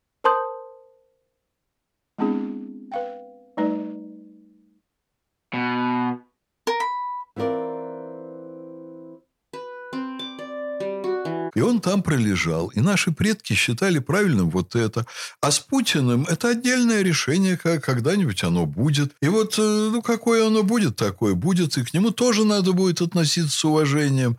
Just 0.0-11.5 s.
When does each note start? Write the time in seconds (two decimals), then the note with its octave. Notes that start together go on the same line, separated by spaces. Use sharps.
0.24 A#4 C5 A5 C6 D#6 G6
2.19 G#3 B3 C4 D4 E4 G#4
2.92 B4 F5 G5
3.57 G3 A3 D#4 B4 D5
5.54 B2
6.67 A#4
6.80 B5
7.36 E3 C4 F4 A#4 D5
9.53 B4
9.93 C4
10.19 D6
10.39 D5
10.80 G3
11.04 F#4
11.25 E3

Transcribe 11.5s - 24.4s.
И он там пролежал. И наши предки считали правильным вот это. А с Путиным это отдельное решение, как когда-нибудь оно будет. И вот, э, ну, какое оно будет, такое будет. И к нему тоже надо будет относиться с уважением.